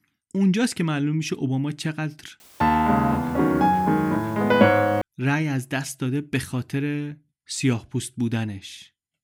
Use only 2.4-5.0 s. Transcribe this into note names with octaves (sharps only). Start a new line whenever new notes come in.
D#2 A5
C#3 G#3
E2
D#3 F#3 C#4
F#2 G#5
D#3 G#3
A2
G#3 B3
B4
G#2 C#5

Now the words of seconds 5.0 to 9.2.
رأی از دست داده به خاطر سیاه پوست بودنش.